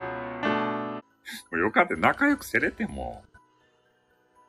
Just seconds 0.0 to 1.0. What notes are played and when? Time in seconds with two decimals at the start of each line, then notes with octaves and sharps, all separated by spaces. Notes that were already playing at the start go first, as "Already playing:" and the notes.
Already playing: C#2 B2 F#3 B3
0.43 B2 A3 D4